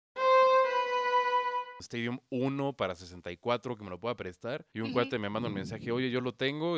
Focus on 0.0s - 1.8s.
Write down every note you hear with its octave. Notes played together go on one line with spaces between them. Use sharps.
C5
B4